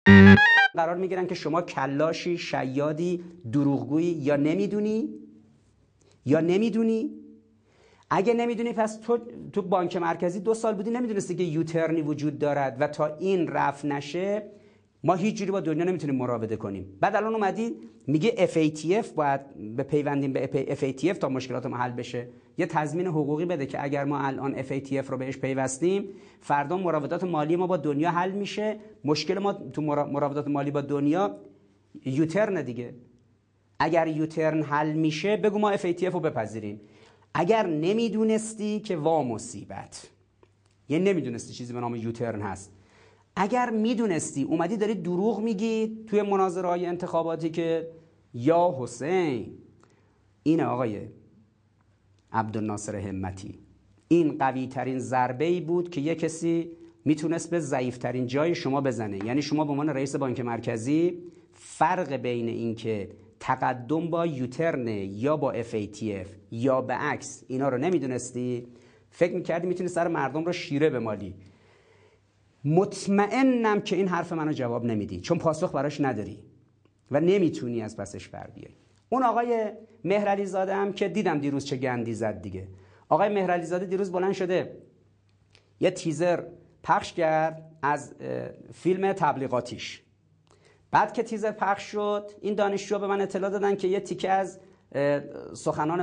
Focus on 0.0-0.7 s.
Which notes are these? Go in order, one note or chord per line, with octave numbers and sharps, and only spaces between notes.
G2 G3 A#5
G#5
G#5
A#5
G5